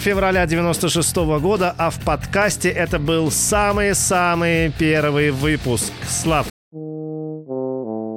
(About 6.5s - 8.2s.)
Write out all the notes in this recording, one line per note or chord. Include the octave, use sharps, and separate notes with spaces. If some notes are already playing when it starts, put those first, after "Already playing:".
D#3
C3
A2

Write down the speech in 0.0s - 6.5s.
февраля 96 года, а в подкасте это был самый-самый первый выпуск. Слав,